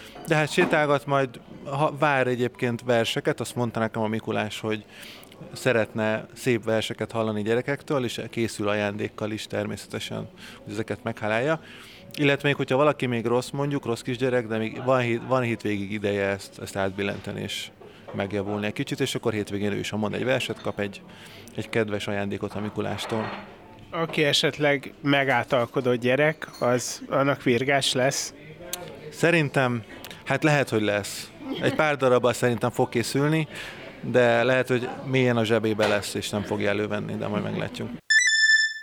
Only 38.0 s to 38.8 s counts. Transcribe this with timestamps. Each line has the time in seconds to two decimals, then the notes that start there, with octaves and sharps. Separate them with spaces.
38.10 A6
38.19 B6
38.27 A6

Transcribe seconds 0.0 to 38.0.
De hát sétálgat majd, ha vár egyébként verseket, azt mondta nekem a Mikulás, hogy szeretne szép verseket hallani gyerekektől, és készül ajándékkal is természetesen, hogy ezeket meghálálja. Illetve még, hogyha valaki még rossz, mondjuk, rossz kisgyerek, de még van, hét, van hétvégig ideje ezt, ezt átbillenteni, és megjavulni egy kicsit, és akkor hétvégén ő is, ha mond egy verset, kap egy, egy kedves ajándékot a Mikulástól. Aki esetleg megáltalkodott gyerek, az annak virgás lesz? Szerintem, hát lehet, hogy lesz. Egy pár darabban szerintem fog készülni, de lehet, hogy mélyen a zsebébe lesz, és nem fogja elővenni, de majd meglátjuk.